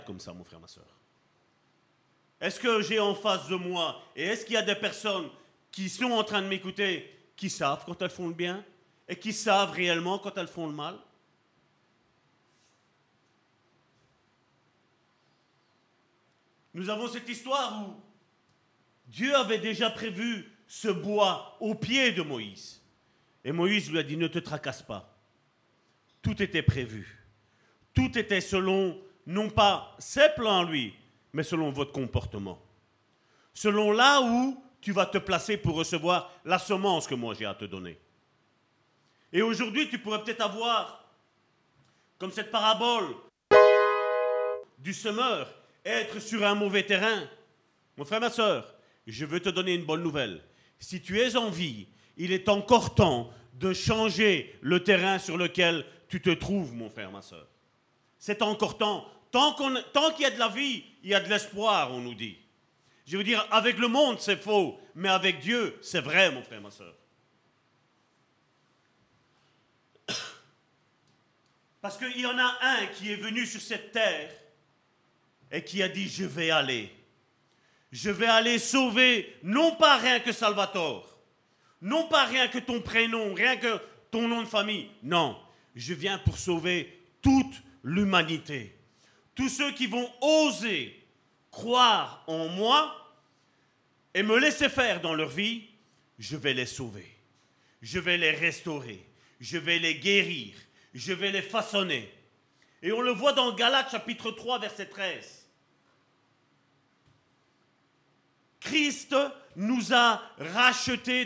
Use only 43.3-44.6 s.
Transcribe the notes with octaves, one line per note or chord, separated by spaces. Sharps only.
G#4 B4 D#5 C6